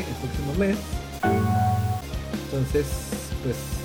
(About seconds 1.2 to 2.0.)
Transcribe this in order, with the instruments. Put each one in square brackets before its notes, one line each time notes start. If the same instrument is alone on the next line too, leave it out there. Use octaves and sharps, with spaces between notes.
[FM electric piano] F#2 A2 G3 A3 F#5 C#6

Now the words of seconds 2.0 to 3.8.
Entonces pues